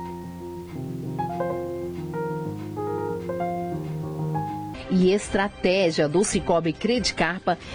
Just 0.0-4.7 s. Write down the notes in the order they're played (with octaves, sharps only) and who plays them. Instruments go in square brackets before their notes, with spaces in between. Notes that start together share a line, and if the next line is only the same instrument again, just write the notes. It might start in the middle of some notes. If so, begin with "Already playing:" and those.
Already playing: [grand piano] F2 A#5
F3
F2
F3
F2
C3 D#3
F2
C3 D#3
F2 G#5
F5
F3
C5
F2 C5
F3
F2
D#3
F2 A#4
D#3
G#2
F3
G#2 G#4
A#4
F3
A#4
F2 A#4
F3 C5
F2 F5
F3
D#2
D#3
D#2
D#3
G#2 G#5
D#3